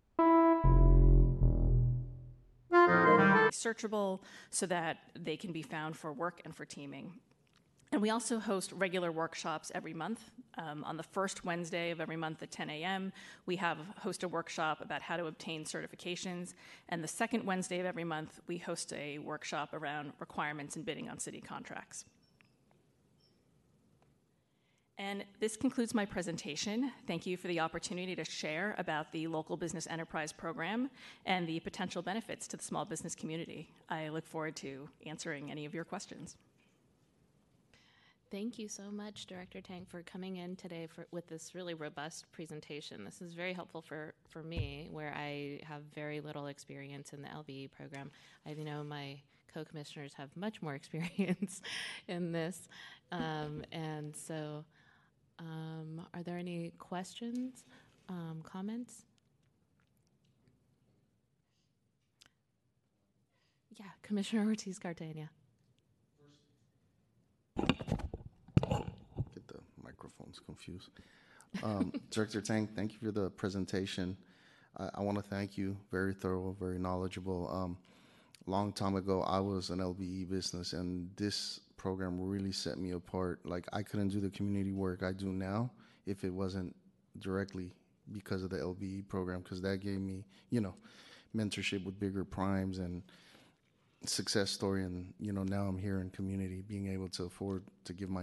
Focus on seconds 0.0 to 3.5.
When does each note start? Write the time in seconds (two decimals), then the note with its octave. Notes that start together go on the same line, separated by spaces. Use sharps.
0.19 E4
0.64 F1
1.41 E1
2.72 F4
2.87 F2 A2 F3 A#3 D#4
3.05 D#3 G#3 E4 F5 C6
3.17 D#3 G3
3.34 A4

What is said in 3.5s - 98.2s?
searchable so that they can be found for work and for teaming. And we also host regular workshops every month. Um, on the first Wednesday of every month at 10 a.m., we have host a workshop about how to obtain certifications. And the second Wednesday of every month, we host a workshop around requirements and bidding on city contracts. And this concludes my presentation. Thank you for the opportunity to share about the Local Business Enterprise Program and the potential benefits to the small business community. I look forward to answering any of your questions. Thank you so much, Director Tang, for coming in today for, with this really robust presentation. This is very helpful for, for me, where I have very little experience in the LBE program. I know my co-commissioners have much more experience in this, um, and so um, are there any questions, um, comments? Yeah, Commissioner Ortiz Cartagena. Get the microphones confused. Um, Director Tang, thank you for the presentation. I, I want to thank you. Very thorough, very knowledgeable. Long time ago, I was an LBE business, and this program really set me apart. Like I couldn't do the community work I do now if it wasn't directly because of the LBE program, because that gave me, you know, mentorship with bigger primes and success story. And you know, now I'm here in community, being able to afford to give my